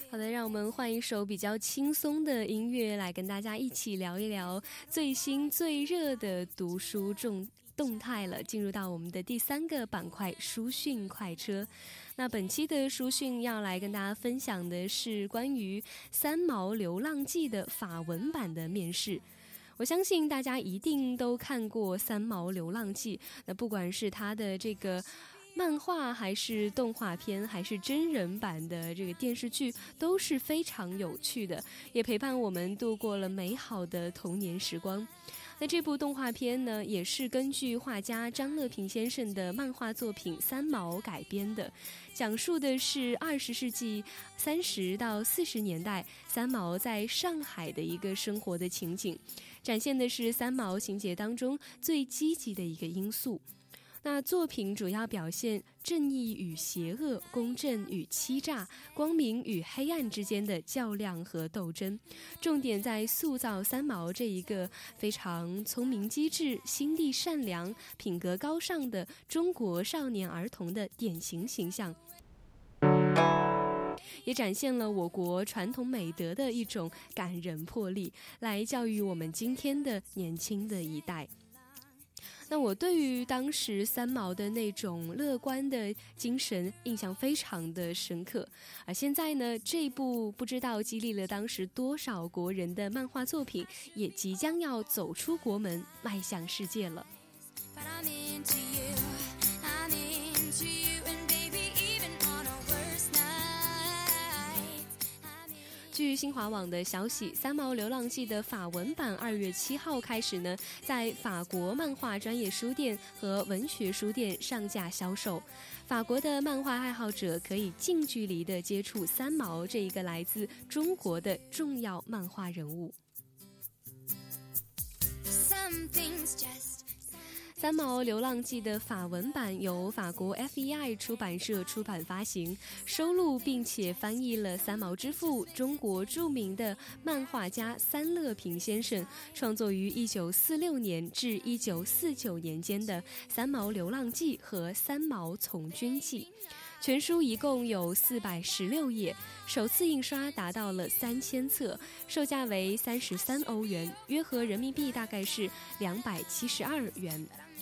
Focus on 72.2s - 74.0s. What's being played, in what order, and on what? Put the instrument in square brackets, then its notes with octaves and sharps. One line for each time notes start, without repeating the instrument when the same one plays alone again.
[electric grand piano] D3 F#3
[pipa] E3 E4